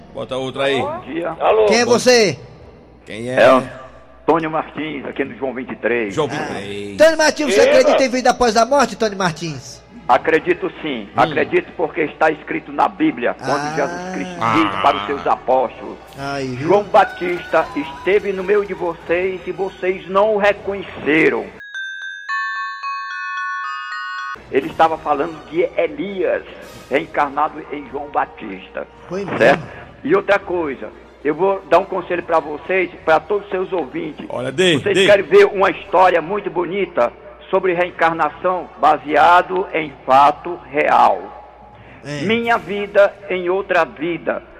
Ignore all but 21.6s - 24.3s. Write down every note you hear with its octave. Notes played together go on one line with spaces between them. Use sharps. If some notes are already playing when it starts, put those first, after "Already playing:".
Already playing: G#6
G6
G6
C#6 A6
C#6
C#6
F#6
F#6
D#6
D#6 A#6
F#6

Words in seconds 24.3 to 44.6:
Ele estava falando de Elias, reencarnado em João Batista. Foi mesmo. certo? E outra coisa, eu vou dar um conselho para vocês, para todos os seus ouvintes. Olha, dei, Vocês dei. querem ver uma história muito bonita sobre reencarnação baseado em fato real? É, Minha vida em outra vida.